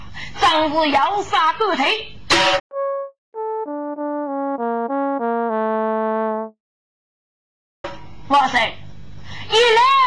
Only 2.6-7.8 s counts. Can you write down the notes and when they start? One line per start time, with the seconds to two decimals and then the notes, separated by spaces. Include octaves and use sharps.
2.74 C#5
3.35 A4
3.66 D4
3.96 D4
4.27 C#4
4.58 A#3
4.89 C#4
5.19 A#3
5.50 A3